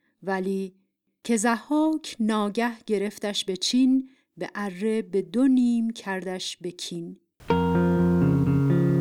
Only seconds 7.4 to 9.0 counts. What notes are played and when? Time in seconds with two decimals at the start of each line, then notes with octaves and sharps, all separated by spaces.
7.50 F2 A#4
7.75 F3
7.99 F2
8.22 C#3
8.47 C#3
8.70 F3